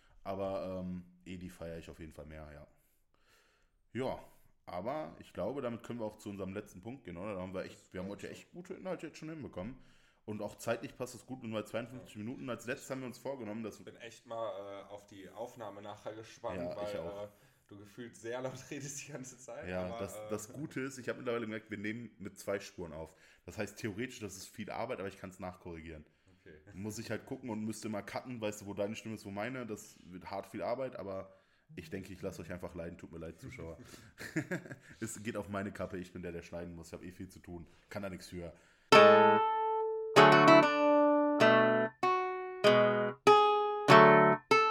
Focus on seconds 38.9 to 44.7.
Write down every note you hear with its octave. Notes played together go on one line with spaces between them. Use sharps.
A2 G#3 A4
D3 F#3 A3 G#4
F#4
E4
D4
B2 A3
F#4
B2 G#3
G#4
D3 F#3 A3
A4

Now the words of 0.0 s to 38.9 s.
Aber ähm, Eli feiere ich auf jeden Fall mehr, ja. Ja, aber ich glaube, damit können wir auch zu unserem letzten Punkt gehen, oder? Da haben wir echt, wir haben heute echt gute Inhalte jetzt schon hinbekommen. Und auch zeitlich passt es gut, nur bei 52 Minuten. Als letztes haben wir uns vorgenommen, dass Ich bin echt mal äh, auf die Aufnahme nachher gespannt, Ja, ich weil auch. äh, du gefühlt sehr laut redest die ganze Zeit. Ja, aber, das, äh, das Gute ist, ich habe mittlerweile gemerkt, wir nehmen mit zwei Spuren auf. Das heißt, theoretisch, das ist viel Arbeit, aber ich kann es nachkorrigieren. Okay. Muss ich halt gucken und müsste mal cutten, weißt du, wo deine Stimme ist, wo meine. Das wird hart viel Arbeit, aber ich denke, ich lasse euch einfach leiden. Tut mir leid, Zuschauer. es geht auf meine Kappe, ich bin der, der schneiden muss. Ich habe eh viel zu tun. Kann da nichts für.